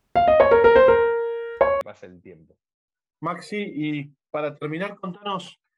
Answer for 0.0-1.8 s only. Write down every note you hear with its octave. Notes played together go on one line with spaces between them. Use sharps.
F5
D#5
C#5
A#4
A#4
C5
A#4
C#5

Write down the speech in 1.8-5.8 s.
pasa el tiempo. Maxi, y para terminar, contanos